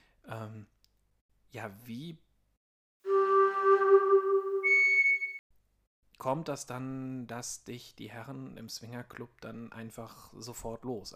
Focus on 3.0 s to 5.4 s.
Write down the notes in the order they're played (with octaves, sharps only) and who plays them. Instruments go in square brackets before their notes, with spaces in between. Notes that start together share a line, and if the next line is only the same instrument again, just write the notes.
[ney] G4
[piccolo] C#7